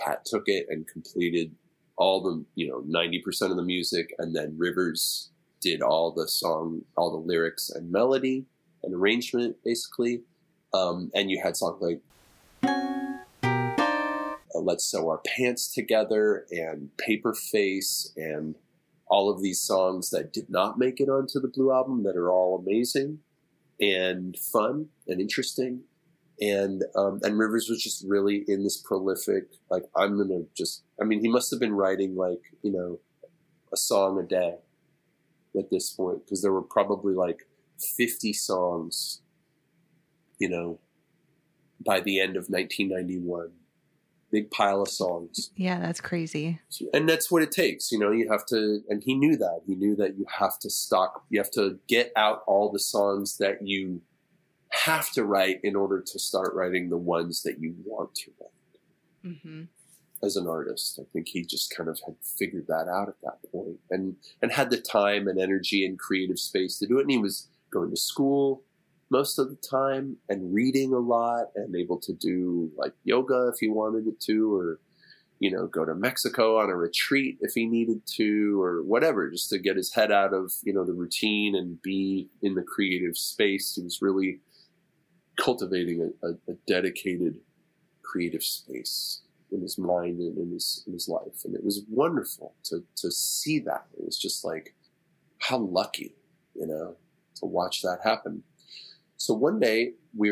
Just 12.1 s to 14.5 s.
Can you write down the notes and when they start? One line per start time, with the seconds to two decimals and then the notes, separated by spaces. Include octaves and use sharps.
12.63 C4 C#4 F#4 G#5
13.43 B2 G4 A#4
13.78 D4 D#4 C5 D5 F5 A5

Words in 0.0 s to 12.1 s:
Pat took it and completed all the, you know, 90% of the music. And then Rivers did all the song, all the lyrics and melody and arrangement, basically. Um, and you had songs like